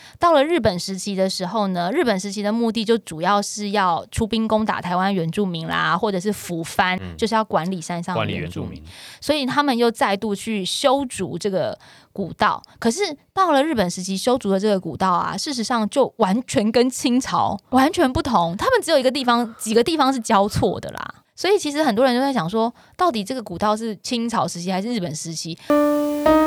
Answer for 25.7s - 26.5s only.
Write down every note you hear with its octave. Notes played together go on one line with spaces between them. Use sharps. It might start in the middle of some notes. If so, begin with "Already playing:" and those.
Already playing: D4
D#4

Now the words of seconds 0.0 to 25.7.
到了日本时期的时候呢，日本时期的目的就主要是要出兵攻打台湾原住民啦，或者是抚番，就是要管理山上管理原住民。所以他们又再度去修筑这个古道。可是到了日本时期修筑的这个古道啊，事实上就完全跟清朝完全不同。他们只有一个地方，几个地方是交错的啦。所以其实很多人都在想说，到底这个古道是清朝时期还是日本时期？